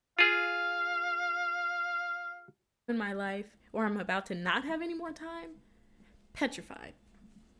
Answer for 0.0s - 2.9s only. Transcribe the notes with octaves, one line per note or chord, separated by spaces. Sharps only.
F4 G#4 F5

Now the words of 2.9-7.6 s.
in my life where I'm about to not have any more time, petrified,